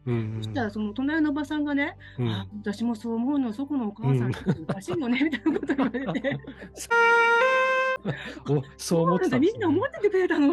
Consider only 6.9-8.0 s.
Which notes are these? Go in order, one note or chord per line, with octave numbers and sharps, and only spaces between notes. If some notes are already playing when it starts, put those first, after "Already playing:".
Already playing: A#4
C5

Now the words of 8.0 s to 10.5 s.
おそう思ってたみんな思っててくれたの？